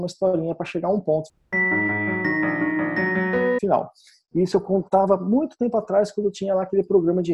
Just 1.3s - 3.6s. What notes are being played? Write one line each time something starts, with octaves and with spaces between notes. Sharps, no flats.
F#3 B6
G#2
G#2
F#3
D#3 A#6
A#1
D#3
A#1
F#3 A#6
F#3
B3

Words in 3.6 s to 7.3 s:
final. Isso eu contava muito tempo atrás, quando eu tinha lá aquele programa de